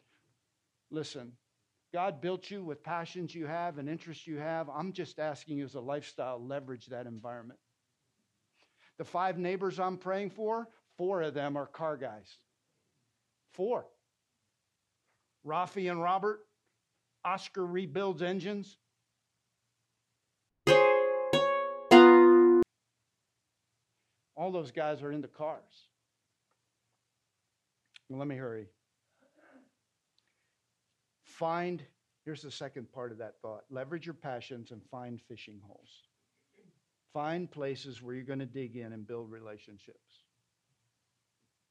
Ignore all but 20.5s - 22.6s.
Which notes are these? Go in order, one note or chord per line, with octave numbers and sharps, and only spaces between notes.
G#4 C5 C#5
C#5
B3 F4 F5 A#5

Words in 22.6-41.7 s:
All those guys are into cars. Well, let me hurry. Find, here's the second part of that thought leverage your passions and find fishing holes. Find places where you're going to dig in and build relationships.